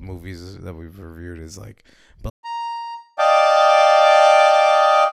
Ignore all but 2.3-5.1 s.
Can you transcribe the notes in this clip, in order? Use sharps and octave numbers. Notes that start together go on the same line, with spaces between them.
A#5
D5 D#5 F5 G5 A5 D6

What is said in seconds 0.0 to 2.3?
movies that we've reviewed, is like, but